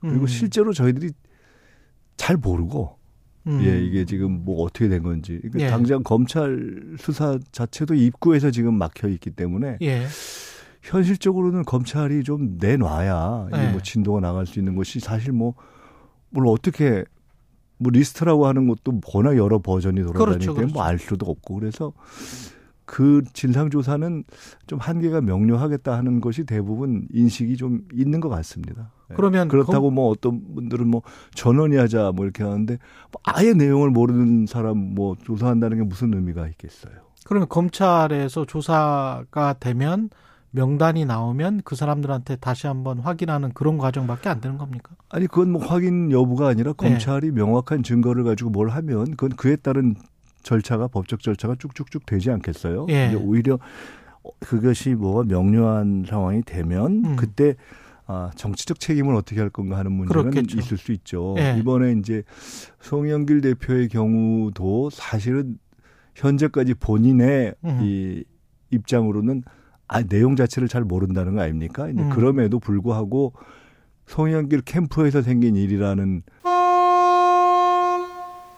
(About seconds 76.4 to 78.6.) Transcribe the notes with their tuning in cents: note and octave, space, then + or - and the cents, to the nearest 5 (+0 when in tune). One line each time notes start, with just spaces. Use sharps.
F4 +35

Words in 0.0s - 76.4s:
그리고 음. 실제로 저희들이 잘 모르고 음. 예, 이게 지금 뭐 어떻게 된 건지. 그러니까 예. 당장 검찰 수사 자체도 입구에서 지금 막혀 있기 때문에 예. 현실적으로는 검찰이 좀 내놔야 뭐 예. 진도가 나갈 수 있는 것이 사실 뭐 물론 어떻게 뭐 리스트라고 하는 것도 워낙 여러 버전이 돌아다니기 그렇죠, 때문에 뭐 그렇죠. 뭐알 수도 없고 그래서 그 진상조사는 좀 한계가 명료하겠다 하는 것이 대부분 인식이 좀 있는 것 같습니다. 예. 그러면 그렇다고 검... 뭐 어떤 분들은 뭐 전원이 하자 뭐 이렇게 하는데 뭐 아예 내용을 모르는 사람 뭐 조사한다는 게 무슨 의미가 있겠어요. 그러면 검찰에서 조사가 되면 명단이 나오면 그 사람들한테 다시 한번 확인하는 그런 과정밖에 안 되는 겁니까? 아니 그건 뭐 확인 여부가 아니라 네. 검찰이 네. 명확한 증거를 가지고 뭘 하면 그건 그에 따른 절차가 법적 절차가 쭉쭉쭉 되지 않겠어요? 예. 오히려 그것이 뭐가 명료한 상황이 되면 음. 그때 아, 정치적 책임을 어떻게 할 건가 하는 문제는 그렇겠죠. 있을 수 있죠. 예. 이번에 이제 송영길 대표의 경우도 사실은 현재까지 본인의 음. 이 입장으로는 아, 내용 자체를 잘 모른다는 거 아닙니까? 음. 그럼에도 불구하고 송영길 캠프에서 생긴 일이라는